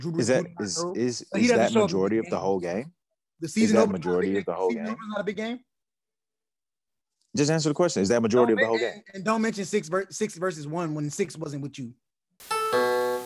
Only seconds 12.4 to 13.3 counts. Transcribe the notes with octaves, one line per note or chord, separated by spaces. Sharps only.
A4
B2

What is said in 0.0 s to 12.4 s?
Drew is that not is is, is that in majority of the whole game? The season that opener majority of the whole game? not a big game. Just answer the question. Is that majority of the whole Don't- game? and, don't mention six ver- six versus one when six wasn't with you.